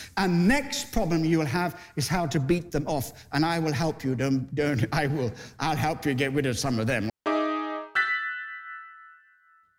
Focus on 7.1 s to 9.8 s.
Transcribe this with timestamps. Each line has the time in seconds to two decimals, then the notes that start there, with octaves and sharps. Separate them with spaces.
7.26 D#4 G#4 E5 D6
7.95 E6 F#6 G6 A6 B6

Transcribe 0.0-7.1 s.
And next problem you will have is how to beat them off. And I will help you. Don't, don't, I will. I'll help you get rid of some of them.